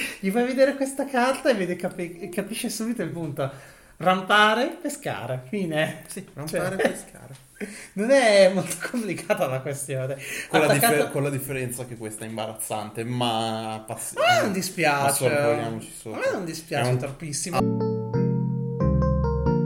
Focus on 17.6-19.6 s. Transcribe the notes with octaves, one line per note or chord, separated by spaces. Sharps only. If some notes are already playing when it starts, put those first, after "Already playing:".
Already playing: A#2 F#3 A3 C#4 A4
A4
C3 F3 G#3 A#4
C#2 C3 D#3 G3 C5
C5
A#4
D3 F3 A#3 A#4